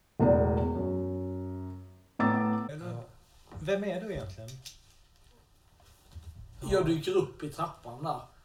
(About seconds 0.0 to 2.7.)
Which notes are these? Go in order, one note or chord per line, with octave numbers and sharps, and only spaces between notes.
E1 E2 A2 A#4 D5
F#2
A2 B3 A#5 D6 E6 A6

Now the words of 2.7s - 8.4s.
eller? ja. Vem är du egentligen? Jag dyker upp i trappan där.